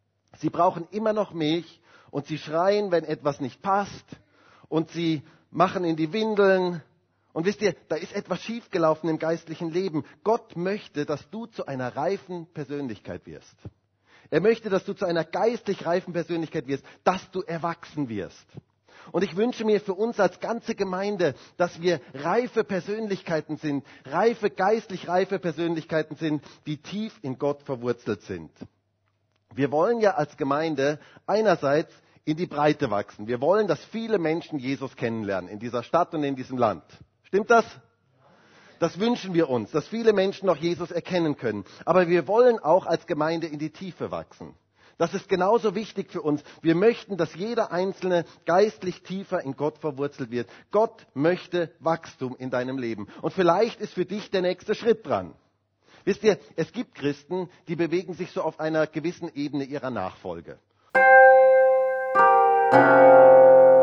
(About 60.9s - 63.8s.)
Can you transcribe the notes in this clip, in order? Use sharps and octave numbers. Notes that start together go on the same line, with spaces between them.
C5 G5
G4 A#4
C3 F3 C#4 F#4